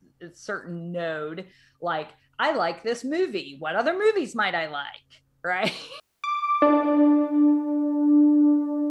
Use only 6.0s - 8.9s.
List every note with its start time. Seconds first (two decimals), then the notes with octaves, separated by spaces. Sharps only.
6.24 D6
6.62 D4